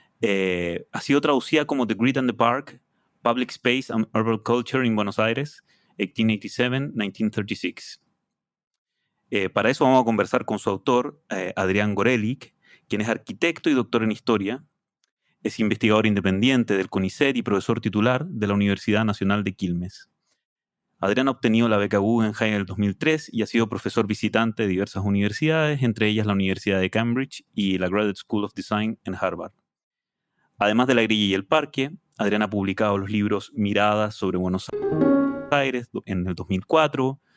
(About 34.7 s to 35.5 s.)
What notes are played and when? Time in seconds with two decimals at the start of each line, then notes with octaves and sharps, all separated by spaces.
34.73 G#4
34.82 G4
34.92 D#3
35.01 C#4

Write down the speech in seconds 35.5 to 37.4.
Aires en el 2004,